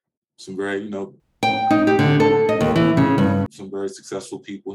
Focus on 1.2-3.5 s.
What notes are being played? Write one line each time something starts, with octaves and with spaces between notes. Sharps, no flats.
G5
D#4
G4
D3
A4
D#5
D#2
E3
C#3
G2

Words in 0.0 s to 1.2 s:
some very, you know,